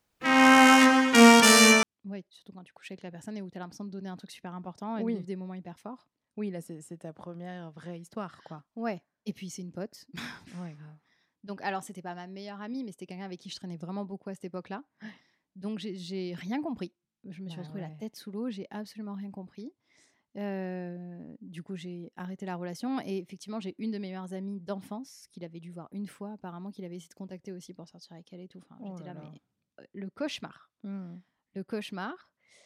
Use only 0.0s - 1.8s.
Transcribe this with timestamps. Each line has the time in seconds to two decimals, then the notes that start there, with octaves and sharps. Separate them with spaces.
0.25 C4 D#4
1.13 A#3 A#4
1.42 A3 D5